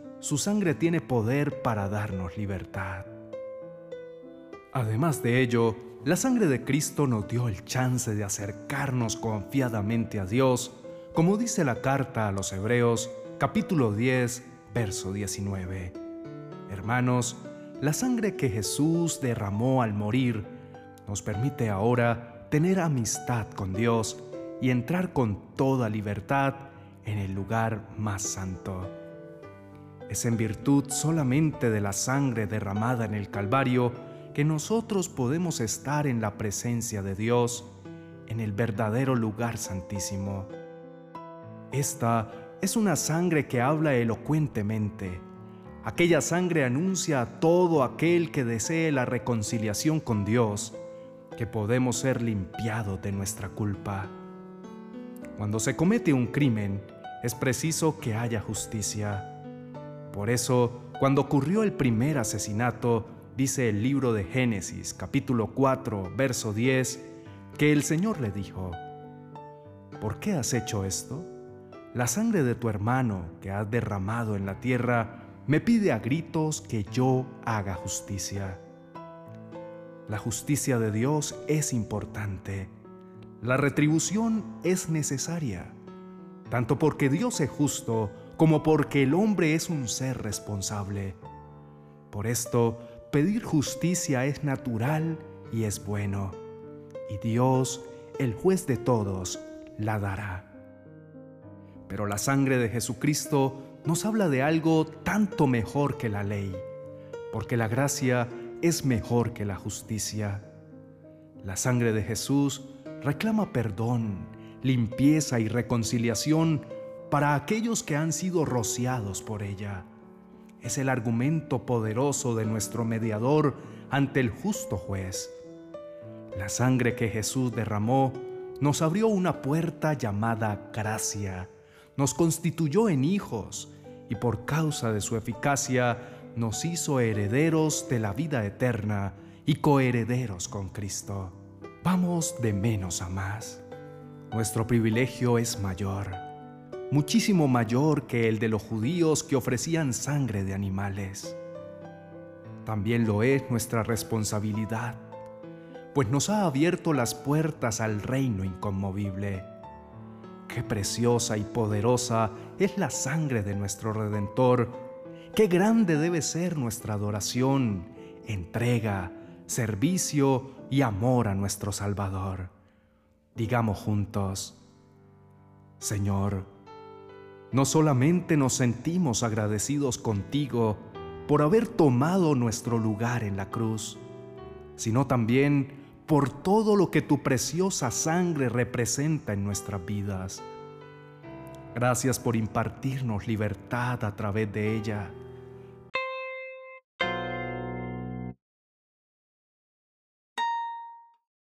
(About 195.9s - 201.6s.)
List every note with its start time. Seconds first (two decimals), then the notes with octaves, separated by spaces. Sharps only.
195.95 C5
197.01 B1 G#2 F#3 F4 C5
200.38 A#5